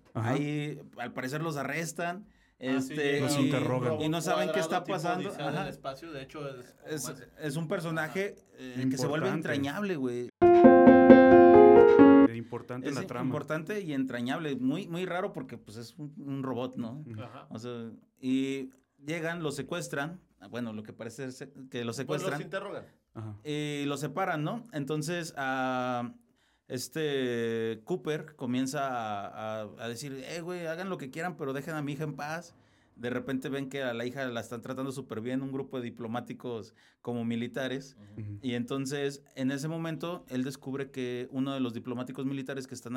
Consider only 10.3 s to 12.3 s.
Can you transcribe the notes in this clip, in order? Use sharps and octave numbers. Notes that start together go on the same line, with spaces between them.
F4
C4
C4
C4
F4
G#4
A#4
C#4